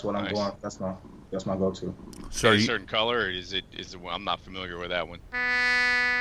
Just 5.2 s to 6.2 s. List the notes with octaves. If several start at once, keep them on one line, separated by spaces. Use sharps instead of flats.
B3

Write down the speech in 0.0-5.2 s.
what I'm going. That's my that's my go-to. So Any you, certain color, or is it? Is it? I'm not familiar with that one,